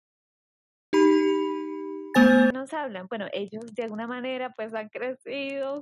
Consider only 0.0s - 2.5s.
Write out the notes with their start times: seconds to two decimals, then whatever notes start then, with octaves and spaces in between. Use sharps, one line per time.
0.93 D#4 G4 B5
2.14 A3 B3 C5 G#5 A6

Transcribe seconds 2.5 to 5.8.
nos hablan? Bueno, ellos de alguna manera pues han crecido